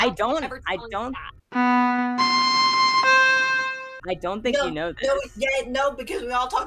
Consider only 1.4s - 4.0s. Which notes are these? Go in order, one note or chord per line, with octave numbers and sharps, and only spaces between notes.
B3
C6
C5